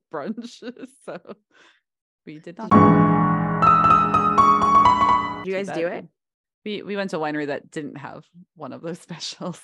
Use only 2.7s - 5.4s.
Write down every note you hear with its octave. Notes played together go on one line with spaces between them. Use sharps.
A#1 G#2 E3 G#3 C#6
E6
D#6
E6
D#6
D#6
C#6
C#6
C#6
B5
C#6
B5